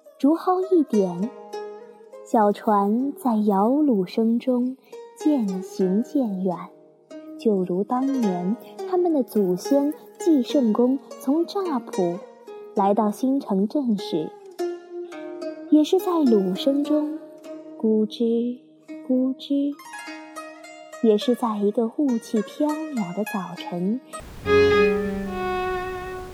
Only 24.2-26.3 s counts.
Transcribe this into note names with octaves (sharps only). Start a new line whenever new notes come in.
F#2 G#4
G3
F#4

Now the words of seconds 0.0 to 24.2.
竹蒿一点，小船在摇橹声中渐行渐远。就如当年他们的祖先季圣公从乍浦来到新城镇时，也是在橹声中咕吱咕吱，也是在一个雾气飘渺的早晨，